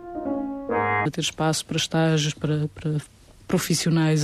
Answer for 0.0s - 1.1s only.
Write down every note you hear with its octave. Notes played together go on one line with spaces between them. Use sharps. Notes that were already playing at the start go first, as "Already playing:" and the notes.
Already playing: F4
D#4
C#4
G#2 G#3 A#3 D#4 G#4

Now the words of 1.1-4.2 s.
a ter espaço para estágios, para, para profissionais